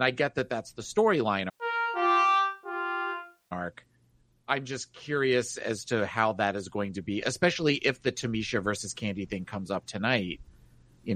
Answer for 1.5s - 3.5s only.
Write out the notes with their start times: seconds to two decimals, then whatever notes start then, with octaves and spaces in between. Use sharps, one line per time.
1.61 A#4
1.95 F4 G4
2.65 F4 G4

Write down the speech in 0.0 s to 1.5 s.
I get that that's the storyline